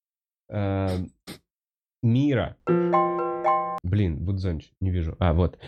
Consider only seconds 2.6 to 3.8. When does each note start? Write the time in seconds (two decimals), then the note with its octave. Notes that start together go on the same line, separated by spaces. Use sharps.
2.67 F3 B4
2.93 D#5 G5 C6
3.19 B4
3.44 D#5 G5 C6